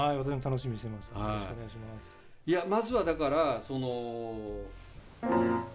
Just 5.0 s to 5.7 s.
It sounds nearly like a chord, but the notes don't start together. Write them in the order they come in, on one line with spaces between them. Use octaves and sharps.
A#3 C4 F3 F#2 A#2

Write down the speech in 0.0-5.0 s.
はい私も楽しみにしてます。よろしくお願いします。い。やまずはだからその